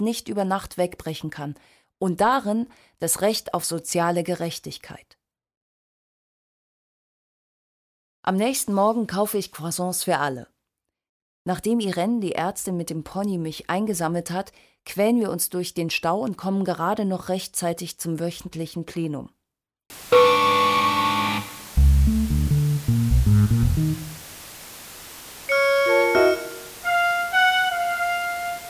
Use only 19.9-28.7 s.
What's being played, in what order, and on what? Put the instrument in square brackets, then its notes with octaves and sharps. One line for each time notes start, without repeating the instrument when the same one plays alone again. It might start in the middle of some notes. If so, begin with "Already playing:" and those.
[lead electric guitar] G#2 D4 [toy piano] B4 [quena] C#6
[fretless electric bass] C#2
A3
D2
D3
A#2
B1
G#2
A#2
E1
D#3
[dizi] C#5 [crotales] F6 C#7
[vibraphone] F4 A#4 A5
[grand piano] E4 F#4 D#5 [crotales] F6
[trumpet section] F5
F#5
F5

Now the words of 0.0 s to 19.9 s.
nicht über Nacht wegbrechen kann, und darin das Recht auf soziale Gerechtigkeit. Am nächsten Morgen kaufe ich Croissants für alle. Nachdem Irene, die Ärztin mit dem Pony, mich eingesammelt hat, quälen wir uns durch den Stau und kommen gerade noch rechtzeitig zum wöchentlichen Plenum.